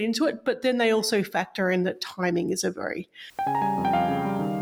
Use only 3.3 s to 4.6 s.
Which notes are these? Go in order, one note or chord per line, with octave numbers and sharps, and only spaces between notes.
G5
C#3 G#5
A#5
G3 G#5
F2
G5
F2 F5
C#3
G3
D#3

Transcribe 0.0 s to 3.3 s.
into it. But then they also factor in that timing is a very